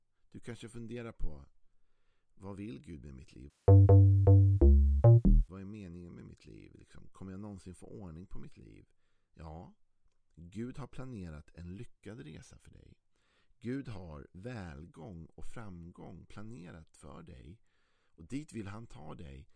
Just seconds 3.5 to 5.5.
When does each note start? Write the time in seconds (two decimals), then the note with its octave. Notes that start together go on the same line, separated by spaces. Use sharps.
3.68 G2
3.89 G2
4.27 G2
4.61 C#2
5.04 A#2
5.25 D#1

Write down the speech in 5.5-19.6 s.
Vad är meningen med mitt liv? Liksom, kommer jag någonsin få ordning på mitt liv? Ja, Gud har planerat en lyckad resa för dig. Gud har välgång och framgång planerat för dig. Och dit vill han ta dig.